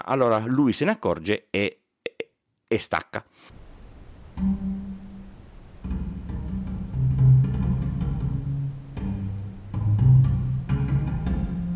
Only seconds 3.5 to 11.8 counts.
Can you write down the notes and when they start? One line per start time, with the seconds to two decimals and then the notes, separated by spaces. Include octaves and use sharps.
4.37 G3
5.84 D#3
5.90 F3
6.29 D#3
6.48 G3
6.67 F3
6.93 C3
7.10 C#3
7.18 C3
7.44 D#3
7.54 G3
7.62 F3
7.82 C#3
8.01 D#3
8.20 C#3
8.97 G2
9.74 G#2
9.99 C3
10.24 F3
10.69 C#3
10.88 D#3
11.07 F3
11.26 F3